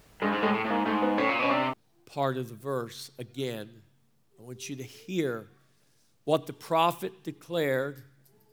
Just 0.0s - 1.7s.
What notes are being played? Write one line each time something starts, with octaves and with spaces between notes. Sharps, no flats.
G2 G#3
G#2
A2 G#3
A2
A2
G#2 A#3
G#2 A3
B3
A2 C#4
A#2
B2 C#4
C3 D4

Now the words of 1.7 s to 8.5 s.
part of the verse again. I want you to hear what the prophet declared